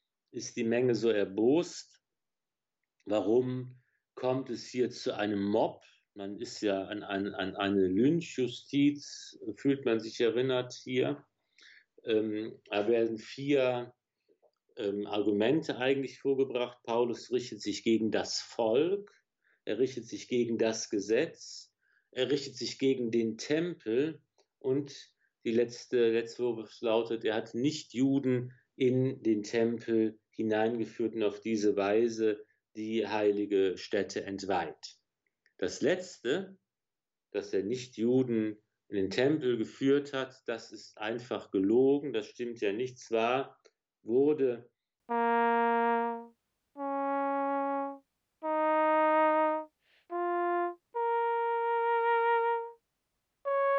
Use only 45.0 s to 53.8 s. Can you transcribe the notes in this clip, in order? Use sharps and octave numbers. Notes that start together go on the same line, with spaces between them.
A#3
C#4
D#4
F4
A#4
C#5